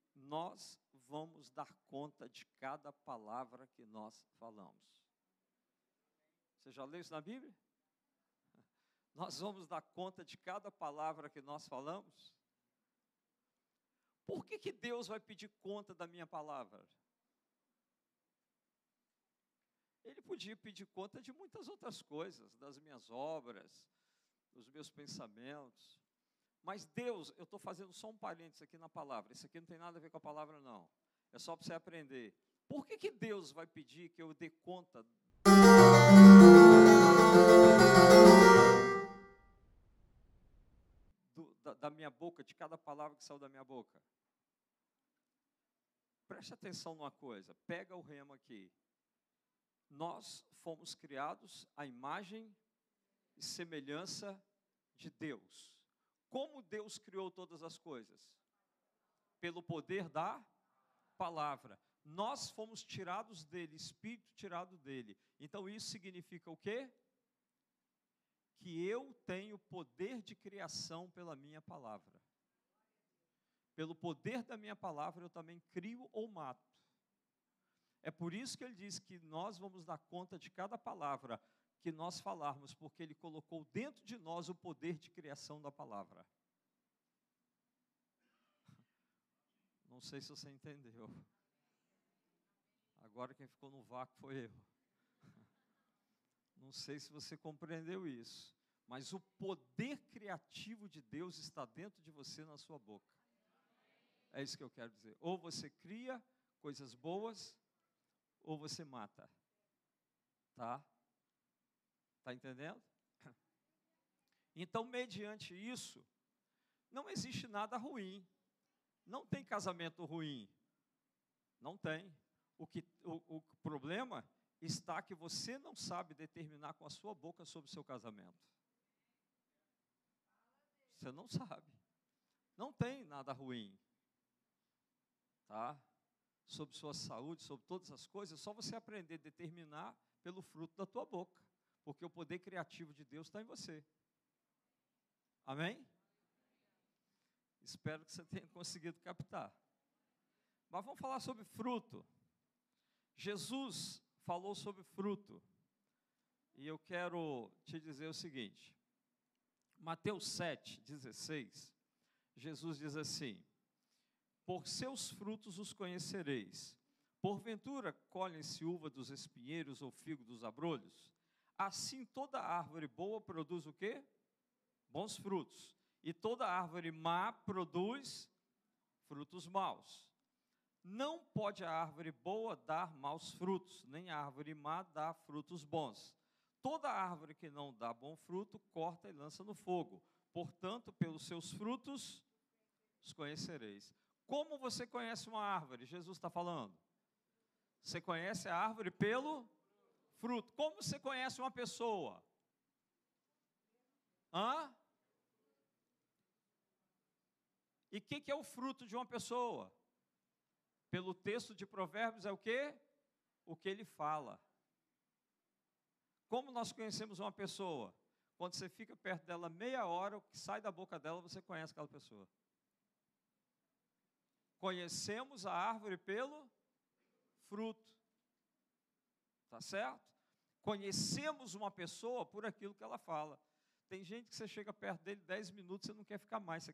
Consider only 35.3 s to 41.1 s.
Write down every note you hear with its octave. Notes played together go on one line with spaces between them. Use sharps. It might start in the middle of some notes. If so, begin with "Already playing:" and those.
G3 G4
A#3 G4
B2 F#4
D4
G3
F#4
A#3
E3 F4
A3
C3
C#4
E3
A3
F3
A3
C3
C3 F#4
F3 F#4
A3 G#4
F#3 G4
A#3
B2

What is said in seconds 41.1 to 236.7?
do, da, da minha boca, de cada palavra que saiu da minha boca? Preste atenção numa coisa. Pega o remo aqui. Nós fomos criados à imagem e semelhança de Deus. Como Deus criou todas as coisas? Pelo poder da palavra nós fomos tirados dele, espírito tirado dele. Então isso significa o quê? Que eu tenho poder de criação pela minha palavra. Pelo poder da minha palavra eu também crio ou mato. É por isso que ele diz que nós vamos dar conta de cada palavra que nós falarmos, porque ele colocou dentro de nós o poder de criação da palavra. Não sei se você entendeu. Agora quem ficou no vácuo foi eu. Não sei se você compreendeu isso, mas o poder criativo de Deus está dentro de você, na sua boca. É isso que eu quero dizer. Ou você cria coisas boas, ou você mata. Tá? Tá entendendo? Então, mediante isso, não existe nada ruim. Não tem casamento ruim. Não tem. O, que, o, o problema está que você não sabe determinar com a sua boca sobre o seu casamento. Você não sabe. Não tem nada ruim. Tá? Sobre sua saúde, sobre todas as coisas, é só você aprender a determinar pelo fruto da tua boca. Porque o poder criativo de Deus está em você. Amém? Espero que você tenha conseguido captar. Mas vamos falar sobre fruto. Jesus falou sobre fruto. E eu quero te dizer o seguinte. Mateus 7, 16. Jesus diz assim: Por seus frutos os conhecereis. Porventura colhem-se uva dos espinheiros ou figo dos abrolhos? Assim toda árvore boa produz o quê? Bons frutos. E toda árvore má produz frutos maus. Não pode a árvore boa dar maus frutos, nem a árvore má dar frutos bons. Toda árvore que não dá bom fruto, corta e lança no fogo. Portanto, pelos seus frutos os conhecereis. Como você conhece uma árvore? Jesus está falando. Você conhece a árvore pelo fruto. Como você conhece uma pessoa? Hã? E o que, que é o fruto de uma pessoa? pelo texto de Provérbios é o que? O que ele fala. Como nós conhecemos uma pessoa? Quando você fica perto dela meia hora, o que sai da boca dela, você conhece aquela pessoa. Conhecemos a árvore pelo fruto. Tá certo? Conhecemos uma pessoa por aquilo que ela fala. Tem gente que você chega perto dele dez minutos, você não quer ficar mais, você